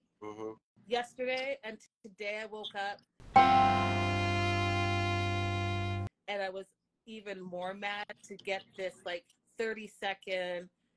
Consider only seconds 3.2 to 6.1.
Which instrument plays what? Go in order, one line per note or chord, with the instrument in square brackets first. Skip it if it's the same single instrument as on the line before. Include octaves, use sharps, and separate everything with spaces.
[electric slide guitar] G2 E5 F#5 [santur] C4 C5 [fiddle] F4 [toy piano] G5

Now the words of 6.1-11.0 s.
and I was even more mad to get this like 30 second